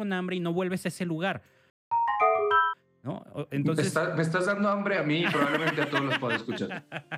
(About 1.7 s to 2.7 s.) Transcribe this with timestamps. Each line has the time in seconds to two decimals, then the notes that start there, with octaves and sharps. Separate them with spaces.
1.91 A#5
2.08 G#5 C6 A#6
2.20 A4 E5 F#5 D#6 C7 D7
2.35 G#4 D6
2.51 B5 E6 G6 G7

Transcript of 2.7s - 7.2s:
¿no? Entonces... Me, estás dando hambre a mí y probablemente a todos los puedo escuchar.